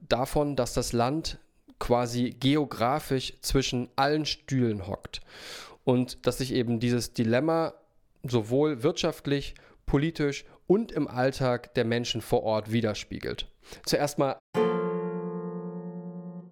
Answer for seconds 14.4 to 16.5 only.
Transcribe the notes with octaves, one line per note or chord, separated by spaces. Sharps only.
F3 F#3 A#3 A4 A#4